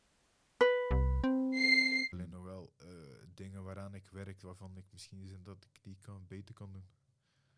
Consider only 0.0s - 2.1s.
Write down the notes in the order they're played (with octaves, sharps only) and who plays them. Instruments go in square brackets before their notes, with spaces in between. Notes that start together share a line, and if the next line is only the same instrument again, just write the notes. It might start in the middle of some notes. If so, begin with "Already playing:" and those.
[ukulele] B4
[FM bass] C2
C4
[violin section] C7